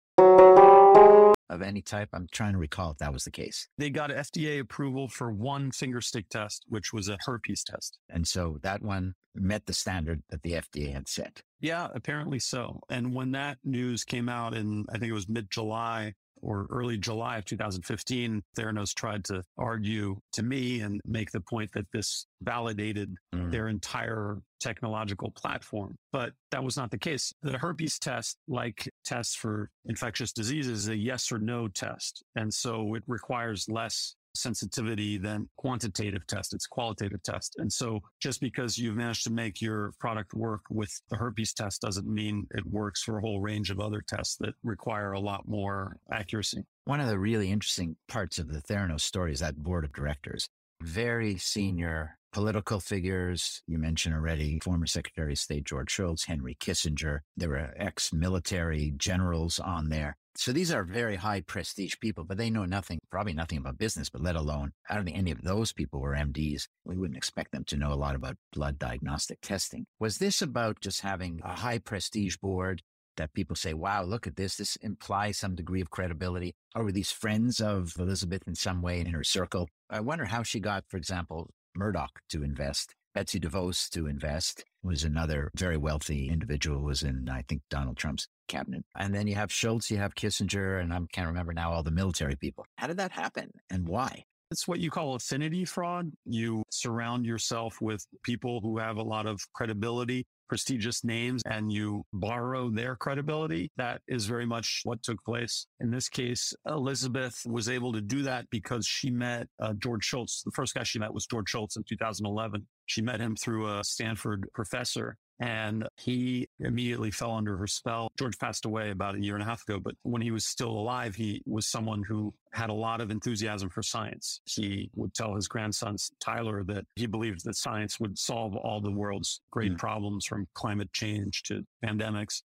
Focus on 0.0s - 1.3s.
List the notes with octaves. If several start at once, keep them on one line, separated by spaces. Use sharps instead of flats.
F#3
F#3
G3
G#3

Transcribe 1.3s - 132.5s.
Of any type? I'm trying to recall if that was the case. They got FDA approval for one finger stick test, which was a herpes test. And so that one met the standard that the FDA had set. Yeah, apparently so. And when that news came out in, I think it was mid July, or early July of 2015, Theranos tried to argue to me and make the point that this validated mm. their entire technological platform. But that was not the case. The herpes test, like tests for infectious diseases, is a yes or no test. And so it requires less sensitivity than quantitative test. It's qualitative test. And so just because you've managed to make your product work with the herpes test doesn't mean it works for a whole range of other tests that require a lot more accuracy. One of the really interesting parts of the Theranos story is that board of directors. Very senior political figures. You mentioned already former Secretary of State George Shultz, Henry Kissinger. There were ex military generals on there. So these are very high prestige people, but they know nothing, probably nothing about business, but let alone, I don't think any of those people were MDs. We wouldn't expect them to know a lot about blood diagnostic testing. Was this about just having a high prestige board that people say, wow, look at this. This implies some degree of credibility. Or were these friends of Elizabeth in some way in her circle? I wonder how she got, for example, Murdoch to invest. Betsy DeVos to invest was another very wealthy individual who was in, I think, Donald Trump's cabinet. And then you have Shultz, you have Kissinger, and I can't remember now all the military people. How did that happen and why? It's what you call affinity fraud. You surround yourself with people who have a lot of credibility, prestigious names, and you borrow their credibility. That is very much what took place. In this case, Elizabeth was able to do that because she met uh, George Shultz. The first guy she met was George Shultz in 2011. She met him through a Stanford professor and he immediately fell under her spell. George passed away about a year and a half ago, but when he was still alive, he was someone who had a lot of enthusiasm for science. He would tell his grandson, Tyler, that he believed that science would solve all the world's great mm. problems from climate change to pandemics.